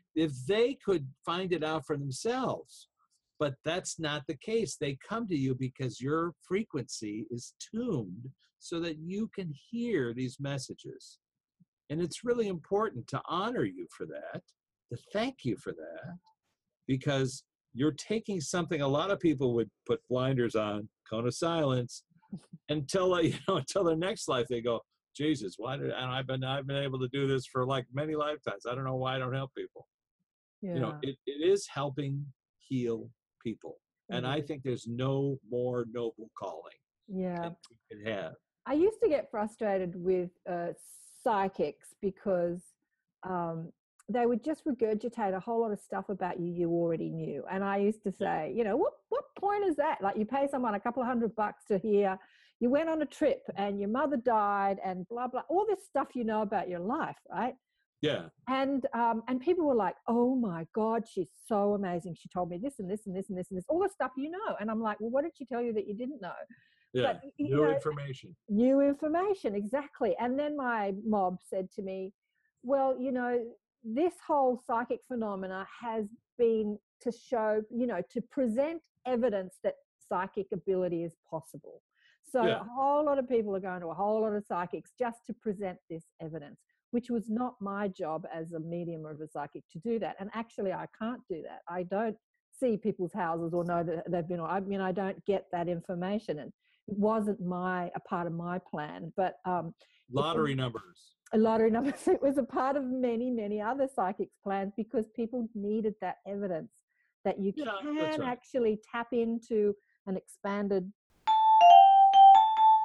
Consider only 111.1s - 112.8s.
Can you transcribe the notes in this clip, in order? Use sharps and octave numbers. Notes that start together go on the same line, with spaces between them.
A5
F5
G5
G5
A5
A5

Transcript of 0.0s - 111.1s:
if they could find it out for themselves But that's not the case. They come to you because your frequency is tuned so that you can hear these messages. And it's really important to honor you for that, to thank you for that, because you're taking something a lot of people would put blinders on, cone of silence, until you know until their next life they go, Jesus, why did and I've been I've been able to do this for like many lifetimes. I don't know why I don't help people. Yeah. You know, it, it is helping heal people. And I Mhm. think there's no more noble calling yeah. could have. I used to get frustrated with uh, psychics because um, they would just regurgitate a whole lot of stuff about you you already knew. And I used to say, you know, what what point is that? Like you pay someone a couple of hundred bucks to hear you went on a trip and your mother died and blah blah, all this stuff you know about your life, right? Yeah. and um, and people were like, "Oh my God, she's so amazing! She told me this and this and this and this and this, all the stuff you know." And I'm like, "Well, what did she tell you that you didn't know?" Yeah. But, New know, information. new information exactly and then my mob said to me well you know this whole psychic phenomena has been to show you know to present evidence that psychic ability is possible. So Yeah. a whole lot of people are going to a whole lot of psychics just to present this evidence which was not my job as a medium or a psychic to do that. And actually i can't do that. I don't see people's houses or know that they've been i mean i don't get that information. And wasn't my a part of my plan but um Lottery numbers. a lottery numbers it was a part of many many other psychics plans because people needed that evidence that you Yeah, can right. actually tap into an expanded